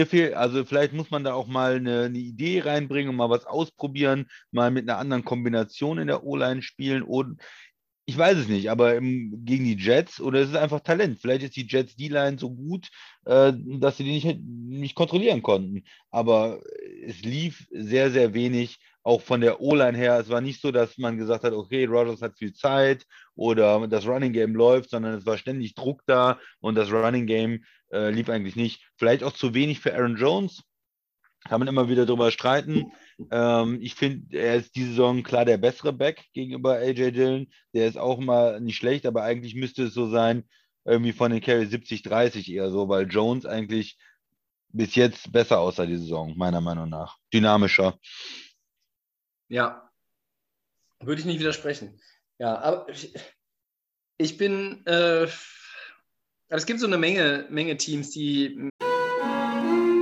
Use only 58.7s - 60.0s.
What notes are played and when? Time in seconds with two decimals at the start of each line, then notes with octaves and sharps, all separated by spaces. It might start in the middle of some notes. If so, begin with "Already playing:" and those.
58.81 B4
59.21 A#3 C#4
59.65 F4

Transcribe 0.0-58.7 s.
fehlt, also vielleicht muss man da auch mal eine, eine, Idee reinbringen und mal was ausprobieren, mal mit einer anderen Kombination in der O-Line spielen und ich weiß es nicht, aber im, gegen die Jets oder ist es einfach Talent? Vielleicht ist die Jets D-Line so gut, äh, dass sie die nicht, nicht kontrollieren konnten. Aber es lief sehr, sehr wenig, auch von der O-Line her. Es war nicht so, dass man gesagt hat, okay, Rogers hat viel Zeit oder das Running Game läuft, sondern es war ständig Druck da und das Running Game äh, lief eigentlich nicht. Vielleicht auch zu wenig für Aaron Jones. Kann man immer wieder drüber streiten. Ähm, ich finde, er ist diese Saison klar der bessere Back gegenüber AJ Dillon. Der ist auch mal nicht schlecht, aber eigentlich müsste es so sein, irgendwie von den Carry 70-30 eher so, weil Jones eigentlich bis jetzt besser aussah die Saison, meiner Meinung nach. Dynamischer. Ja, würde ich nicht widersprechen. Ja, aber ich, ich bin, äh, es gibt so eine Menge, Menge Teams, die